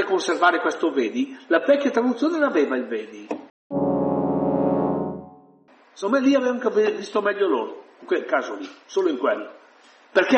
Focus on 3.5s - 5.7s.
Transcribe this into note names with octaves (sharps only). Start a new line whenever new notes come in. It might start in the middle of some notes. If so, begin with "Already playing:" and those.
F2 D3 F#3 G#3 C#4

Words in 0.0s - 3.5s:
conservare questo vedi? La vecchia traduzione l'aveva il vedi.